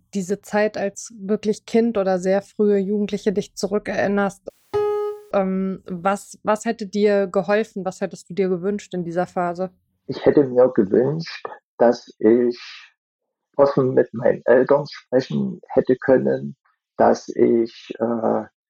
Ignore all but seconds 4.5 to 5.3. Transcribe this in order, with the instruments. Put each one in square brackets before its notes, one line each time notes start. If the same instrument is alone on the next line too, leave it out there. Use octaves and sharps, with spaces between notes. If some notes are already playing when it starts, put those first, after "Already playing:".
[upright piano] G#4